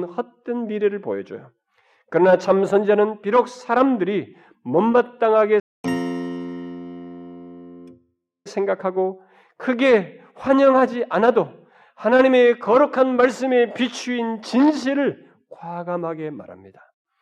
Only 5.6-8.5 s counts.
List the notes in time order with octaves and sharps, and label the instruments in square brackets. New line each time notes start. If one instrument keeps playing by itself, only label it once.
[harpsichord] F2 A#5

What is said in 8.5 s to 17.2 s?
생각하고 크게 환영하지 않아도 하나님의 거룩한 말씀에 비추인 진실을 과감하게 말합니다.